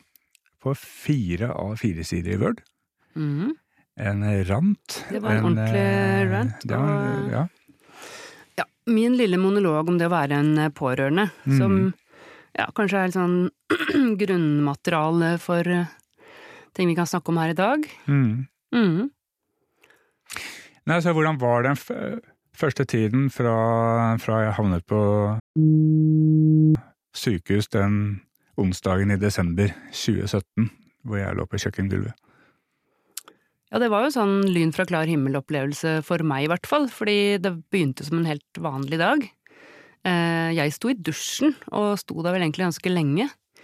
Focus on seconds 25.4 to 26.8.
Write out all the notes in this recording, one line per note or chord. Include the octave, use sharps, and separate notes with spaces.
D#3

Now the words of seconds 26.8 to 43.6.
sykehus den onsdagen i desember 2017, hvor jeg lå på kjøkkengulvet? Ja, det var jo sånn lyn fra klar himmel-opplevelse for meg i hvert fall, fordi det begynte som en helt vanlig dag. Eh, Jeg sto i dusjen, og sto der vel egentlig ganske lenge,